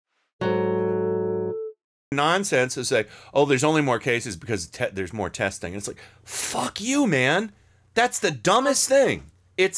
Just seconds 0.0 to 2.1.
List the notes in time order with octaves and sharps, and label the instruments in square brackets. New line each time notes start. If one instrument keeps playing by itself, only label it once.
[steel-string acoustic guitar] G#2 F#3 [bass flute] A4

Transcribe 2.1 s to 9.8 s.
nonsense and say, "Oh, there's only more cases because te- there's more testing." And it's like, "Fuck you, man! That's the dumbest thing. It's